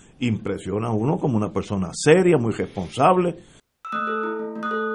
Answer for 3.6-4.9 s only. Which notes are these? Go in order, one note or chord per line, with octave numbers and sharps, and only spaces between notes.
E6
A3 D#6 F#6
A4
E4
A3
A3
D#6 F#6
A4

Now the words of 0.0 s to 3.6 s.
Impresiona a uno como una persona seria, muy responsable,